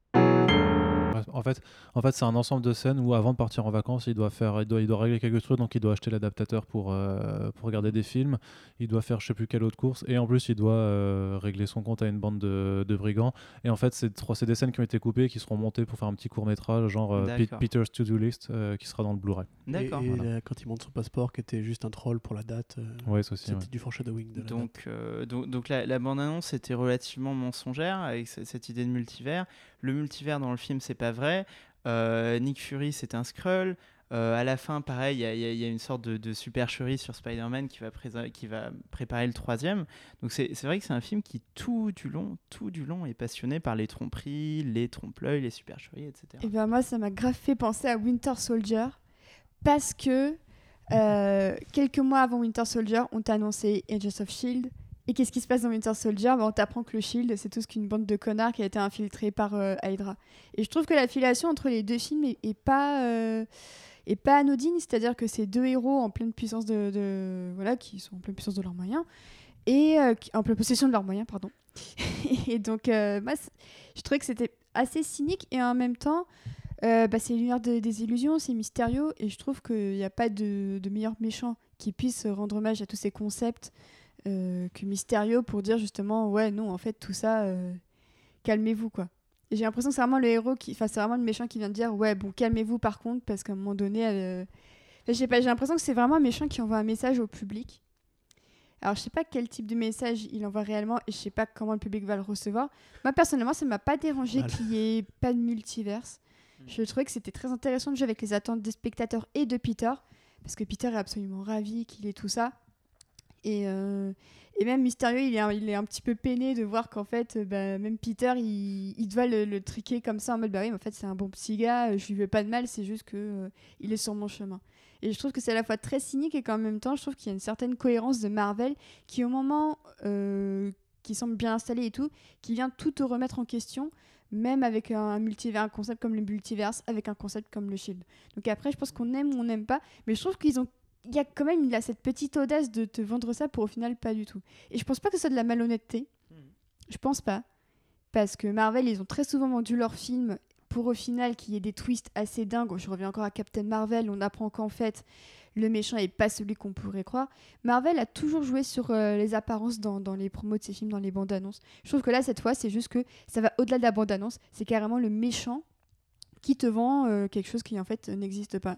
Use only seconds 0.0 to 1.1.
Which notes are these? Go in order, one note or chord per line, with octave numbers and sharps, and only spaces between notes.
B2 E3 F#3 F#4 G#4
E1 G2 A3 C7 G7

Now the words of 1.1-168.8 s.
en fait, en fait c'est un ensemble de scènes où, avant de partir en vacances, il doit, faire, il doit, il doit régler quelques trucs. Donc, il doit acheter l'adaptateur pour, euh, pour regarder des films. Il doit faire je sais plus quelle autre course. Et en plus, il doit euh, régler son compte à une bande de, de brigands. Et en fait, c'est trois- c'est des scènes qui ont été coupées, qui seront montées pour faire un petit court-métrage, genre euh, Pe- D'accord. Peter's To-Do List, euh, qui sera dans le Blu-ray. D'accord. Et, et voilà. là, quand il montre son passeport, qui était juste un troll pour la date, euh, Ouais, c'était ouais. du foreshadowing de la date. Donc, euh, donc, donc la, la bande-annonce était relativement mensongère avec ce- cette idée de multivers. Le multivers dans le film, c'est pas vrai. Euh, Nick Fury, c'est un Skrull. Euh, à la fin, pareil, il y, a- une sorte de, supercherie sur Spider-Man qui va, préparer le troisième. Donc c'est vrai que c'est un film qui tout du long, tout du long est passionné par les tromperies, les trompe-l'œil, les supercheries, etc. Et ben moi, ça m'a grave fait penser à Winter Soldier parce que euh, quelques mois avant Winter Soldier, on t'a annoncé Agents of Shield. Et qu'est-ce qui se passe dans Winter Soldier Ben, On t'apprend que le Shield, c'est tout ce qu'une bande de connards qui a été infiltrée par euh, Hydra. Et je trouve que l'affiliation entre les deux films est, euh, pas anodine, c'est-à-dire que c'est deux héros en pleine puissance de, voilà qui sont en pleine puissance de leurs moyens et euh, en pleine possession de leurs moyens, pardon. et donc c- je trouvais que c'était assez cynique et en même temps bah, c'est l'univers de- des illusions, c'est mystérieux, et je trouve qu'il n'y a pas de, meilleur méchant qui puisse rendre hommage à tous ces concepts que Mysterio pour dire justement, ouais, non, en fait, tout ça, euh, calmez-vous, quoi. J'ai l'impression que c'est vraiment le héros qui. Enfin, c'est vraiment le méchant qui vient de dire, ouais, bon, calmez-vous par contre, parce qu'à un moment donné. euh, sais pas, j'ai l'impression que c'est vraiment un méchant qui envoie un message au public. Alors, je sais pas quel type de message il envoie réellement et je sais pas comment le public va le recevoir. Moi, personnellement, ça m'a pas dérangé qu'il y ait pas de multiverse. Je trouvais que c'était très intéressant de jouer avec les attentes des spectateurs et de Peter, parce que Peter est absolument ravi qu'il ait tout ça. Et, euh, et même Mysterio, il est, un, il est un petit peu peiné de voir qu'en fait, euh, bah, même Peter, il, il doit le, triquer comme ça en mode bah oui, mais en fait, c'est un bon petit gars, euh, je lui veux pas de mal, c'est juste que il est sur mon chemin. Et je trouve que c'est à la fois très cynique et qu'en même temps, je trouve qu'il y a une certaine cohérence de Marvel qui, au moment qui semble bien installé et tout, qui vient tout te remettre en question, même avec un multivers, un concept comme le multiverse, avec un concept comme le Shield. Donc après, je pense qu'on aime ou on n'aime pas, mais je trouve qu'ils ont il y a quand même il a cette petite audace de te vendre ça pour au final pas du tout. Et je pense pas que ce soit de la malhonnêteté. Je pense pas. Parce que Marvel, ils ont très souvent vendu leurs films pour au final qu'il y ait des twists assez dingues. Je reviens encore à Captain Marvel, on apprend qu'en fait, le méchant n'est pas celui qu'on pourrait croire. Marvel a toujours joué sur euh, les apparences dans, dans les promos de ses films, dans les bandes annonces. Je trouve que là, cette fois, c'est juste que ça va au-delà de la bande annonce. C'est carrément le méchant qui te vend euh, quelque chose qui en fait n'existe pas.